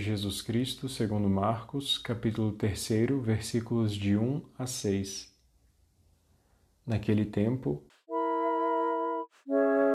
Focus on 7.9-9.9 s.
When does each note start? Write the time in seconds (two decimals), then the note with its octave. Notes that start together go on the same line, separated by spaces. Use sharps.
8.10 E4 A#4 E5 B5
9.48 C#4 G#4 C#5 E5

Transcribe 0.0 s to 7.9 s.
Jesus Cristo, segundo Marcos, capítulo 3, versículos de 1 a 6. Naquele tempo,